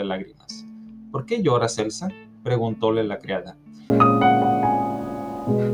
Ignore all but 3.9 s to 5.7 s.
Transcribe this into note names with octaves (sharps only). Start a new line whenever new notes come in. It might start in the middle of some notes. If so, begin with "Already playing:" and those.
Already playing: A#2 G#3 C#4
D#6
F#5
F#5
G#5
B2 G#3 B3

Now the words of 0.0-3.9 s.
lágrimas. ¿Por qué lloras, Elsa? preguntóle la criada.